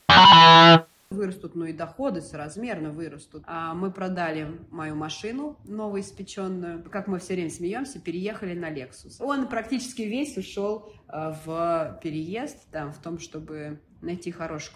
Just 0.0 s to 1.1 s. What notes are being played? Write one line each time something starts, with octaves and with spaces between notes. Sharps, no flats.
E2
F#3
G3
E3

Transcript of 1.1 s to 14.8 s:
вырастут, но и доходы соразмерно вырастут. А мы продали мою машину новоиспеченную. Как мы все время смеемся, смеемся, переехали на Lexus. Он практически весь ушел э, в переезд, там, в том, чтобы найти хорошую